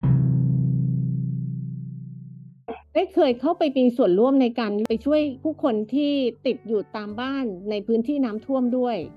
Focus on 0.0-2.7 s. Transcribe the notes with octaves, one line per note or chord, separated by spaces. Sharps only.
C3 E3 F#3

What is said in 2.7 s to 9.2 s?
ได้เคยเข้าไปมีส่วนร่วมในการไปช่วยผู้คนที่ติดอยู่ตามบ้านในพื้นที่น้ำท่วมด้วย